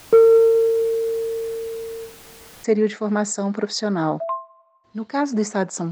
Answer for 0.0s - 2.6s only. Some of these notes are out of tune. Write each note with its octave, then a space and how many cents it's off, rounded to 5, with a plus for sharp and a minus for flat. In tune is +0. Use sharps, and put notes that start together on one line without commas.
A#4 -45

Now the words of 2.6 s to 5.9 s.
seria o de formação profissional. No caso do Estado de São